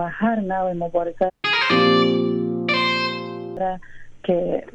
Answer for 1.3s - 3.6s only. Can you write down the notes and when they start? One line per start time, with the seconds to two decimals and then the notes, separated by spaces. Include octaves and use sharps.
1.44 G#4
1.53 A#4
1.61 C5
1.70 A#2 F3 C4 G4 D5
2.69 D5
2.74 C5